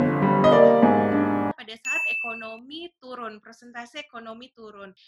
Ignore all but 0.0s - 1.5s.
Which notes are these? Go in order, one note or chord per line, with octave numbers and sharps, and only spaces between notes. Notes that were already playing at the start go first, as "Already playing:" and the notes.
Already playing: G1 F2 D3
G3
D#5
A#3 D5
G#2
D4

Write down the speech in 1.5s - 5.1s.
pada saat ekonomi turun, persentase ekonomi turun.